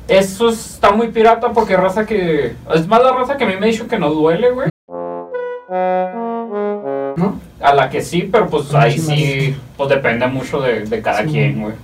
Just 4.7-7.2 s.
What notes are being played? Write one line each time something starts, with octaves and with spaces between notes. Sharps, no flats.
F2
B4
F#3
A#3
G#3
C#3